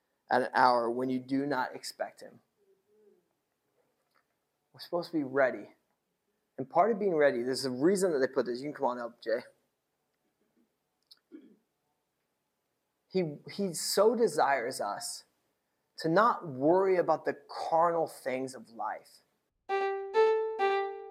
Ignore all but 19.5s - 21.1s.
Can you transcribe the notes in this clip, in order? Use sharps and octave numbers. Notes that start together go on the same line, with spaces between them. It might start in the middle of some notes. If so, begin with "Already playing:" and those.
G4
A4
G4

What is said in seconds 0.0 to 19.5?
at an hour when you do not expect him. We're supposed to be ready. And part of being ready, there's a reason that they put this. You can come on up, Jay. He, he so desires us to not worry about the carnal things of life.